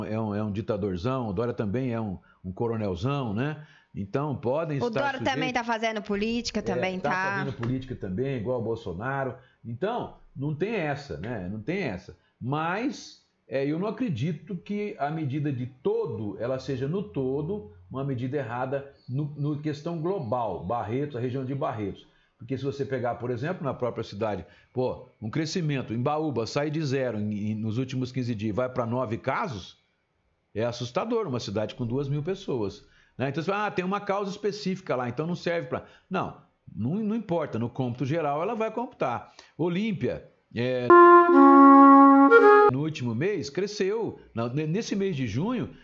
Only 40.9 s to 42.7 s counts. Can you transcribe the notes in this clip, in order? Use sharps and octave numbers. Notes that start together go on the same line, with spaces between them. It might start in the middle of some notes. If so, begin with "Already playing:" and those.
Already playing: F4
C#4
A#4
G#4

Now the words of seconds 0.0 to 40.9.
é um, é um ditadorzão, o Dória também é um, um coronelzão, né? Então podem O estar Dória sujeitos- também tá fazendo política, também é, tá tá. fazendo política também, igual o Bolsonaro. Então, não tem essa, né? Não tem essa. Mas é, eu não acredito que a medida de todo, ela seja no todo uma medida errada no, no questão global, Barretos, a região de Barretos. Porque se você pegar, por exemplo, na própria cidade, pô, um crescimento em Baúba sai de zero em- em- nos últimos 15 dias e vai para nove casos, é assustador uma cidade com duas mil pessoas. Né? Então você fala, ah, tem uma causa específica lá, então não serve para. Não, não, não importa, no cômputo geral ela vai computar. Olímpia, é,